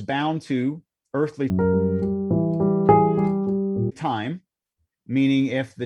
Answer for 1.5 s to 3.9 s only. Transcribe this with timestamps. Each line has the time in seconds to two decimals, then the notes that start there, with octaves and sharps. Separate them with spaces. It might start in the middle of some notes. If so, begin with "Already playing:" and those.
Already playing: F#2
1.59 A#4
1.73 G3
2.02 G3
2.31 E3
2.60 G3
2.89 E3 G#4
3.17 G3
3.47 G3
3.76 A#2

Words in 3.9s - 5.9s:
time, meaning if the